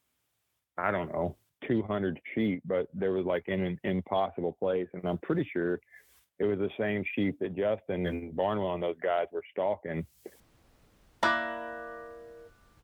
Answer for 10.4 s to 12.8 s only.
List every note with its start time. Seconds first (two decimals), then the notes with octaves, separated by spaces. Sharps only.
11.23 A#3 E4 D5 D6 F#6 A#6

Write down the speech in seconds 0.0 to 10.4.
I don't know 200 sheep, but there was like in an impossible place, and I'm pretty sure it was the same sheep that Justin and Barnwell and those guys were stalking.